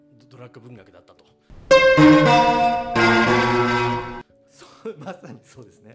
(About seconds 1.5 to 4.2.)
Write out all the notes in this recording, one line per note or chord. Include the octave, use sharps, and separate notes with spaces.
C5
D3
A#3
A2
A#2